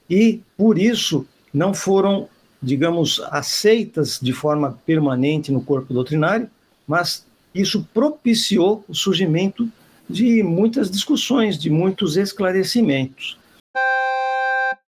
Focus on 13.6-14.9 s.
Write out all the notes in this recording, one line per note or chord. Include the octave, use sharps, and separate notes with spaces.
C5 G5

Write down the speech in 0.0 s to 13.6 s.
e, por isso, não foram digamos, aceitas de forma permanente no corpo doutrinário, mas isso propiciou o surgimento de muitas discussões, de muitos esclarecimentos.